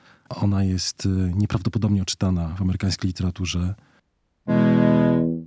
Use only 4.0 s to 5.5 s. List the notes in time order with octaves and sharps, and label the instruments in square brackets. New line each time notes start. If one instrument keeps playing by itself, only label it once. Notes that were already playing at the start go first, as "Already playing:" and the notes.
[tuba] E2 [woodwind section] B2 G#3